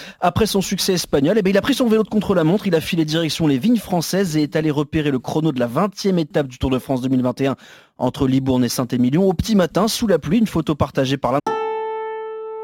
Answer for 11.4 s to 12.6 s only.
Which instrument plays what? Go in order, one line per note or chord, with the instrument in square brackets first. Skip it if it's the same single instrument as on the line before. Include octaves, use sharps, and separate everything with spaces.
[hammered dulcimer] A4